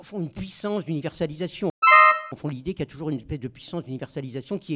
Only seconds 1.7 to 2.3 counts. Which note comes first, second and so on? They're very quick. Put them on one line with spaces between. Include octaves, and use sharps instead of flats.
E6 C6 D#5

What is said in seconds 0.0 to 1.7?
fond, une puissance d'universalisation.